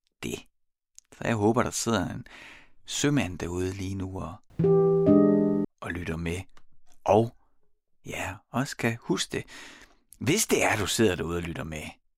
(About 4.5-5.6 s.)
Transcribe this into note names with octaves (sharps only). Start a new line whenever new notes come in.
E3 G4
G#3 D4 D#5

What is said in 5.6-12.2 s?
og lytter med. Og ja, også kan huske det. Hvis det er, du sidder derude og lytter med,